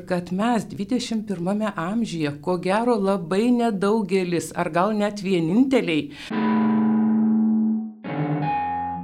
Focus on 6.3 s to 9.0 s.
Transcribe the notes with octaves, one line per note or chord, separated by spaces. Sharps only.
A3 D#4 G4 G#4 B5
D3 D#3 F#3 G3 C#4
F2 G#5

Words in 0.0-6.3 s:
kad mes 21 amžiuje, ko gero labai nedaugelis, ar gal net vieninteliai,